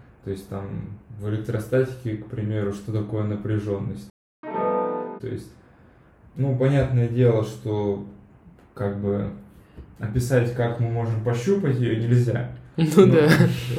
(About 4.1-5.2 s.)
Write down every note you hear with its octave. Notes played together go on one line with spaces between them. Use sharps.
F3 G3 A3 B3 D#4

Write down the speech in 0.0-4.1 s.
То есть там в электростатике, к примеру, что такое напряженность.